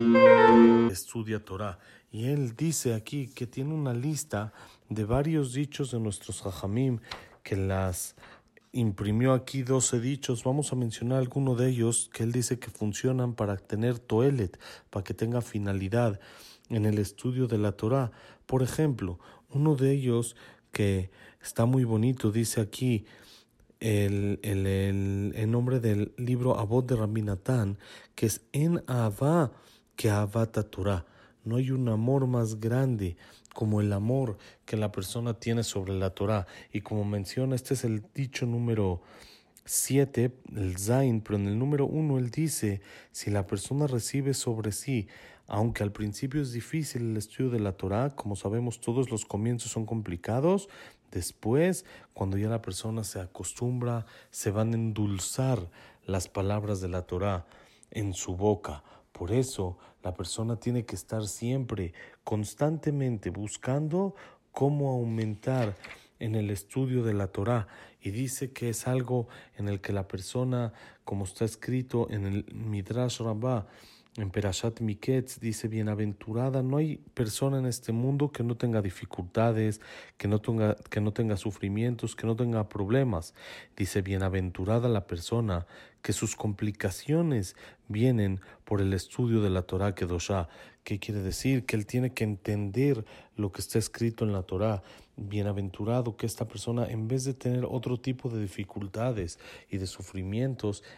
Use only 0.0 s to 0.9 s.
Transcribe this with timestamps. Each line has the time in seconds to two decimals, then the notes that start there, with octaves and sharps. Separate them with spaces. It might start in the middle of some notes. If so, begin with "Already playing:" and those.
Already playing: A#2
0.14 C5
0.26 A#4
0.37 A4
0.48 A#2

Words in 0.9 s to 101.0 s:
estudia Torah. Y él dice aquí que tiene una lista de varios dichos de nuestros hajamim que las imprimió aquí 12 dichos. Vamos a mencionar alguno de ellos que él dice que funcionan para tener toelet, para que tenga finalidad en el estudio de la Torah. Por ejemplo, uno de ellos que está muy bonito, dice aquí el, el, el, nombre del libro Abod de Rabinatán, que es En Ava que Avata Torah. No hay un amor más grande como el amor que la persona tiene sobre la Torah. Y como menciona, este es el dicho número 7, el Zain, pero en el número 1 él dice, si la persona recibe sobre sí, aunque al principio es difícil el estudio de la Torah, como sabemos todos los comienzos son complicados, después, cuando ya la persona se acostumbra, se van a endulzar las palabras de la Torah en su boca. Por eso la persona tiene que estar siempre, constantemente buscando cómo aumentar en el estudio de la Torah y dice que es algo en el que la persona, como está escrito en el Midrash Rabbah, en Perashat Miketz dice, bienaventurada, no hay persona en este mundo que no tenga dificultades, que no tenga, que no tenga sufrimientos, que no tenga problemas. Dice, bienaventurada la persona que sus complicaciones vienen por el estudio de la Torah Kedoshá. ¿Qué quiere decir? Que él tiene que entender lo que está escrito en la Torah. Bienaventurado que esta persona, en vez de tener otro tipo de dificultades y de sufrimientos,